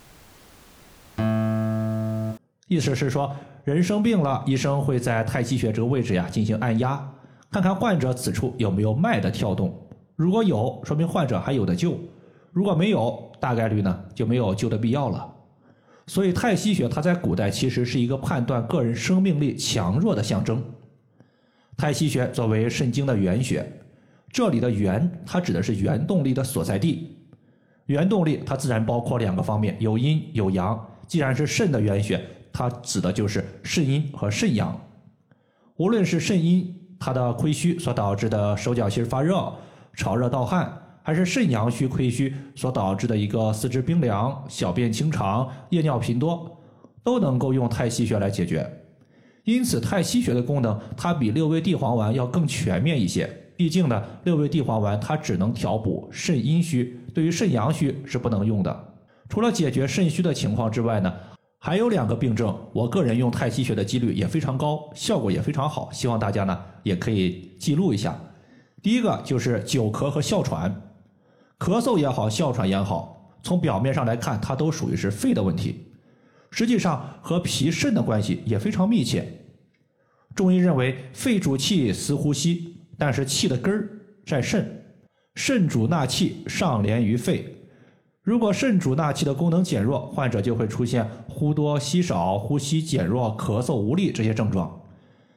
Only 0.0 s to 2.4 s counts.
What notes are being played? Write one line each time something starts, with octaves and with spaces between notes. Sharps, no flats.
A2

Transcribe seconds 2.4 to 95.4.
意思是说，人生病了，医生会在太溪穴这个位置呀进行按压，看看患者此处有没有脉的跳动。如果有，说明患者还有的救；如果没有，大概率呢就没有救的必要了。所以，太溪穴它在古代其实是一个判断个人生命力强弱的象征。太溪穴作为肾经的原穴，这里的原它指的是原动力的所在地。原动力它自然包括两个方面，有阴有阳。既然是肾的原穴，它指的就是肾阴和肾阳。无论是肾阴它的亏虚所导致的手脚心发热、潮热盗汗，还是肾阳虚亏虚所导致的一个四肢冰凉、小便清长、夜尿频多，都能够用太溪穴来解决。因此，太溪穴的功能它比六味地黄丸要更全面一些。毕竟呢，六味地黄丸它只能调补肾阴虚。对于肾阳虚是不能用的。除了解决肾虚的情况之外呢，还有两个病症，我个人用太溪穴的几率也非常高，效果也非常好。希望大家呢也可以记录一下。第一个就是久咳和哮喘，咳嗽也好，哮喘也好，从表面上来看，它都属于是肺的问题，实际上和脾肾的关系也非常密切。中医认为，肺主气司呼吸，但是气的根儿在肾。肾主纳气，上连于肺。如果肾主纳气的功能减弱，患者就会出现呼多吸少、呼吸减弱、咳嗽无力这些症状。